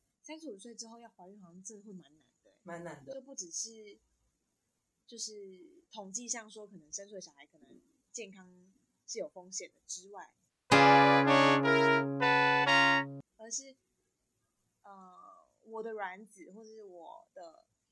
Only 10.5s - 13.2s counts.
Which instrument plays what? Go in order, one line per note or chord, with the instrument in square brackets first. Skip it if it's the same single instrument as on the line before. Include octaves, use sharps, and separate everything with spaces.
[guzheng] C#3 F4 G#4 [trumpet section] B4 D5
[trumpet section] D4 D#4 C#5
E4 A#4
B4 F#5 A5
C#4 F4 A#5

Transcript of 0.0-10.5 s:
三十五岁之后要怀孕，好像真的会蛮难的欸、蛮难的。就不只是就是统计上说可能生出的小孩可能健康是有风险的之外，